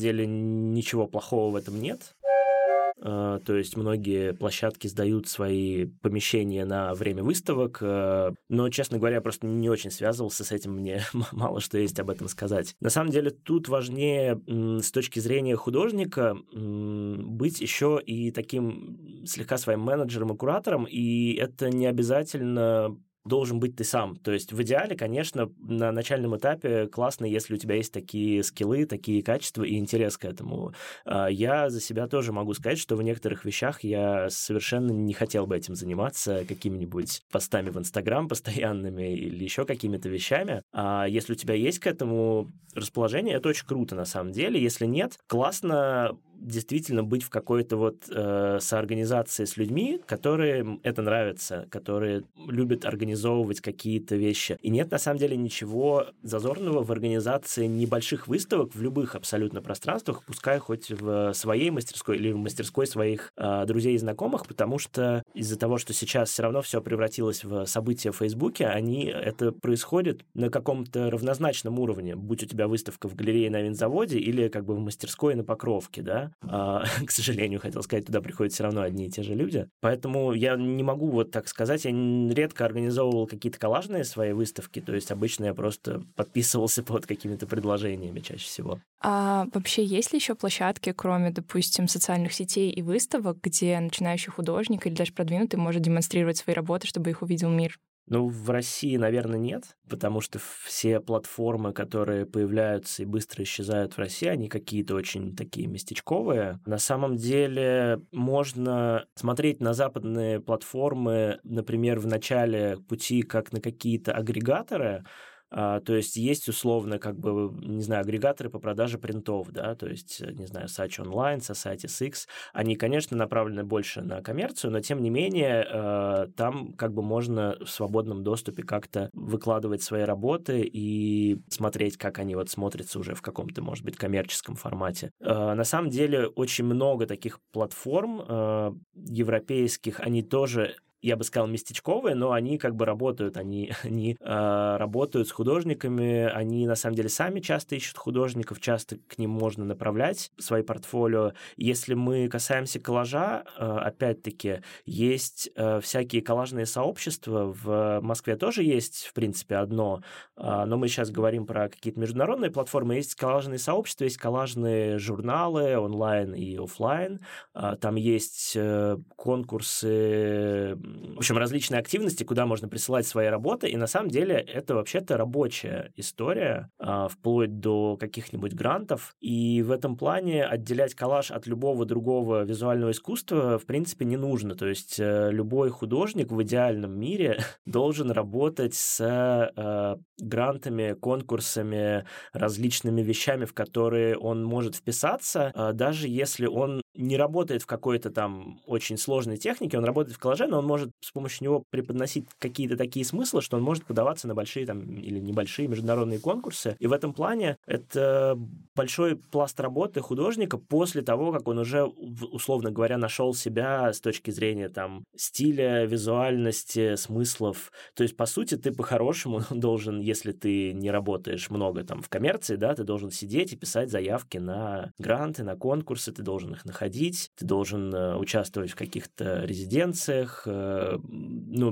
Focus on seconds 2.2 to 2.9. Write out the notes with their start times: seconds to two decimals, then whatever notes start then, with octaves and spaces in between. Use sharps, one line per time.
2.24 C#5 G5
2.45 C#5
2.65 G4 F5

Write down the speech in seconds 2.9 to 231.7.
Э, то есть многие площадки сдают свои помещения на время выставок, э, но, честно говоря, я просто не очень связывался с этим, мне мало что есть об этом сказать. На самом деле, тут важнее с точки зрения художника быть еще и таким слегка своим менеджером и куратором, и это не обязательно должен быть ты сам. То есть в идеале, конечно, на начальном этапе классно, если у тебя есть такие скиллы, такие качества и интерес к этому. А, я за себя тоже могу сказать, что в некоторых вещах я совершенно не хотел бы этим заниматься, какими-нибудь постами в Инстаграм постоянными или еще какими-то вещами. А если у тебя есть к этому расположение, это очень круто на самом деле. Если нет, классно действительно быть в какой-то вот э, соорганизации с людьми, которые это нравится, которые любят организовывать какие-то вещи. И нет на самом деле ничего зазорного в организации небольших выставок в любых абсолютно пространствах, пускай хоть в своей мастерской или в мастерской своих э, друзей и знакомых, потому что из-за того, что сейчас все равно все превратилось в события в Фейсбуке, они это происходит на каком-то равнозначном уровне, будь у тебя выставка в галерее на винзаводе или как бы в мастерской на Покровке, да, а, к сожалению, хотел сказать, туда приходят все равно одни и те же люди. Поэтому я не могу вот так сказать, я редко организовывал какие-то коллажные свои выставки, то есть обычно я просто подписывался под какими-то предложениями чаще всего. А вообще есть ли еще площадки, кроме, допустим, социальных сетей и выставок, где начинающий художник или даже продвинутый может демонстрировать свои работы, чтобы их увидел мир? Ну, в России, наверное, нет, потому что все платформы, которые появляются и быстро исчезают в России, они какие-то очень такие местечковые. На самом деле можно смотреть на западные платформы, например, в начале пути как на какие-то агрегаторы, то есть есть условно, как бы, не знаю, агрегаторы по продаже принтов, да, то есть, не знаю, Sach Online, Society X, они, конечно, направлены больше на коммерцию, но тем не менее э, там как бы можно в свободном доступе как-то выкладывать свои работы и смотреть, как они вот смотрятся уже в каком-то, может быть, коммерческом формате. Э, на самом деле очень много таких платформ э, европейских, они тоже я бы сказал, местечковые, но они как бы работают, они, они э, работают с художниками, они на самом деле сами часто ищут художников, часто к ним можно направлять свои портфолио. Если мы касаемся коллажа, э, опять-таки, есть э, всякие коллажные сообщества, в Москве тоже есть, в принципе, одно, э, но мы сейчас говорим про какие-то международные платформы, есть коллажные сообщества, есть коллажные журналы онлайн и офлайн, э, там есть э, конкурсы в общем, различные активности, куда можно присылать свои работы, и на самом деле это вообще-то рабочая история, а, вплоть до каких-нибудь грантов, и в этом плане отделять коллаж от любого другого визуального искусства в принципе не нужно, то есть э, любой художник в идеальном мире должен работать с э, грантами, конкурсами, различными вещами, в которые он может вписаться, а, даже если он не работает в какой-то там очень сложной технике, он работает в коллаже, но он может с помощью него преподносить какие-то такие смыслы, что он может подаваться на большие там или небольшие международные конкурсы. И в этом плане это большой пласт работы художника после того, как он уже, условно говоря, нашел себя с точки зрения там стиля, визуальности, смыслов. То есть, по сути, ты по-хорошему должен, если ты не работаешь много там в коммерции, да, ты должен сидеть и писать заявки на гранты, на конкурсы, ты должен их находить, ты должен э, участвовать в каких-то резиденциях, э, ну,